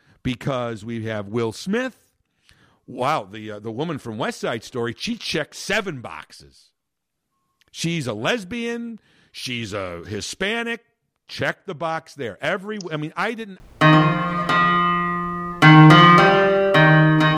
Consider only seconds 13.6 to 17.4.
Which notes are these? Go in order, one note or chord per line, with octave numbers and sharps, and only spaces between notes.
D#3
F3
F3
D#3
F3
G3
D#3
D#3